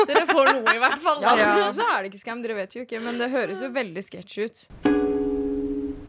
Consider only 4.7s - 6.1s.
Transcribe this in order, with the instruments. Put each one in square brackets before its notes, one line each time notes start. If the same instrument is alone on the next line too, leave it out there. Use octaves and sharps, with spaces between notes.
[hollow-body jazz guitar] C#4 D4 G#4 B4 F#5 G#5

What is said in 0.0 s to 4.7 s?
Dere får noe, i hvert fall. Ja. Ja. Så er det ikke skam, dere vet jo ikke. Men det høres jo veldig sketsj ut.